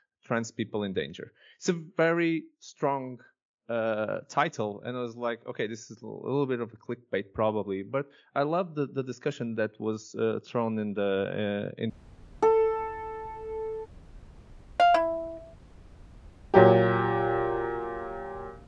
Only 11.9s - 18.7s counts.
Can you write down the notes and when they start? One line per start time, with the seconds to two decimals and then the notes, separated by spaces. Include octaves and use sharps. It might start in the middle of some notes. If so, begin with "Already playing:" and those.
12.42 A4
14.80 F5
14.94 E4
16.54 A#2 F#3 G4